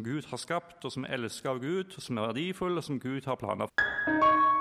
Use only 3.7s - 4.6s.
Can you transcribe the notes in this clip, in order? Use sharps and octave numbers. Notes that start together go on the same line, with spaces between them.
G#6
D#4
C#6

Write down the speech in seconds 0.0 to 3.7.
Gud har skapt, og som er elsket av Gud, og som er verdifull, og som Gud har planer